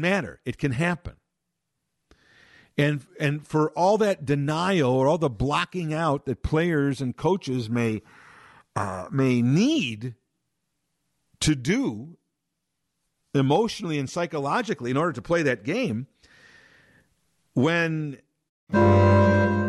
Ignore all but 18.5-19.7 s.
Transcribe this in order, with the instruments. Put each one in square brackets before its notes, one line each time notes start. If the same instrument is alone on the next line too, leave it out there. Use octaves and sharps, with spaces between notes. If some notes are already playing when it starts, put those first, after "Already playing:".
[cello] G2 [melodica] G3 C5 [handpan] G#3 F4